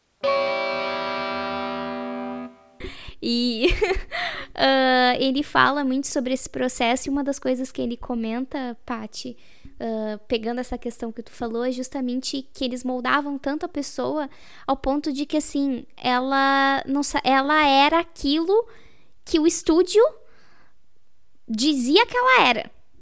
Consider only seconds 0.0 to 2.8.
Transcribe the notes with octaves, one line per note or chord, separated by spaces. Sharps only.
G3 B3 C#5 E5 C#6